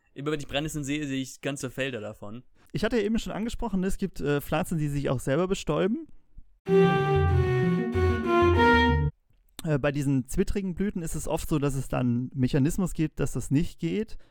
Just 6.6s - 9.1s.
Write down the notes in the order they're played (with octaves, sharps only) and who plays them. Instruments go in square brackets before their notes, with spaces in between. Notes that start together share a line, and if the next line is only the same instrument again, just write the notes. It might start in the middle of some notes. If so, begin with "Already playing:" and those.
[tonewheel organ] F3 [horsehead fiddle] G4
[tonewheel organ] D3
D3
F2
[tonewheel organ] C3 [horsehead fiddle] F#4
[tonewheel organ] C3
F3
A#3
[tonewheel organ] F2 [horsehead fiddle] F#4
[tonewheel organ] A#3
[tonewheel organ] A#3 [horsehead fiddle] F4
[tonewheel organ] F2
[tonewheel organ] B3 [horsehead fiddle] A#4
[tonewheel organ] D#2
D3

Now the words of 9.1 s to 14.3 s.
Äh, bei diesen zwittrigen Blüten ist es oft so, dass es dann Mechanismus gibt, dass das nicht geht.